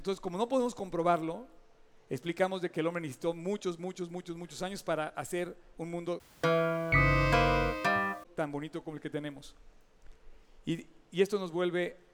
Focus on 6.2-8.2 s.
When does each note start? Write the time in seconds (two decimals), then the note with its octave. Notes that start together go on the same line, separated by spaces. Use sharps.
6.43 E3 B4 F6
6.92 G1 C#3 D#4 C5 D6 D#6 B6 C#7
7.32 A#3 B4
7.84 G3 D#5 F5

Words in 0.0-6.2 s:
Entonces, como no podemos comprobarlo, explicamos de que el hombre necesitó muchos, muchos, muchos, muchos años para hacer un mundo